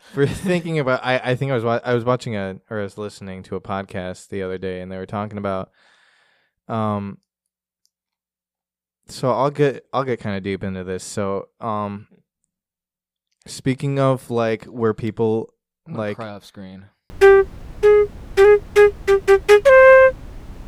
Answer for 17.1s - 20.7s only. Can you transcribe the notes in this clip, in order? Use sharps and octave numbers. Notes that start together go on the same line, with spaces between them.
G4
G#4
G4
G#4
G#4
G4
G4
G#4
C#5
C5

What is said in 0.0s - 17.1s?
for thinking about I, I think I was wa- I was watching a or I was listening to a podcast the other day and they were talking about um so I'll get I'll get kind of deep into this. So um speaking of like where people I'm like cry off screen.